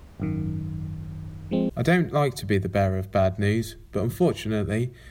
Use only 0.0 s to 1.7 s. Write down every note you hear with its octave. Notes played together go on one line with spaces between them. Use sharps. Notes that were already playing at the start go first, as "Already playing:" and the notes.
G#1 F#2 D#3
F3 G#3 C4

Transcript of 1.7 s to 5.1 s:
I don't like to be the bearer of bad news, but unfortunately,